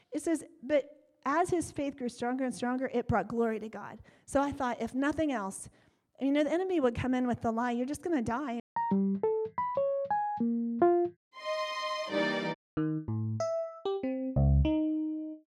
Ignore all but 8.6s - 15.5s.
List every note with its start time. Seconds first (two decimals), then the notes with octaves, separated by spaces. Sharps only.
8.76 A#5
8.91 G3
9.23 A4
9.58 B5
9.77 C#5
10.11 G#5
10.40 A#3
10.82 F4
11.38 D#5 C6
12.10 E3 G3 A#3 D#4 D5
12.77 D#3
13.08 A2
13.40 E5
13.85 G4
14.03 C4
14.36 C#2
14.65 D#4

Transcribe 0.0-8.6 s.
It says, but as his faith grew stronger and stronger, it brought glory to God. So I thought, if nothing else, you know, the enemy would come in with the lie, you're just going to die